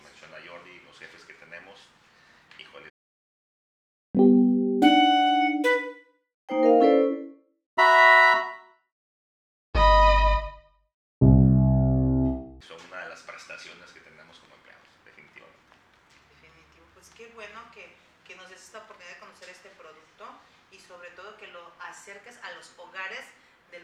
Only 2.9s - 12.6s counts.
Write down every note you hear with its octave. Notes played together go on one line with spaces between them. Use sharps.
G3 B3 G4
D4 D#4 F#5
B4
A#3 D#4 C5 G5
A#4 D#5 F5
C#4 E4 A4 B4 C5 D5
F#4 E5 A#5 B5
G1 D#5 B5
C2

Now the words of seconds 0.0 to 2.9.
menciona Jordi, los jefes que tenemos, híjole,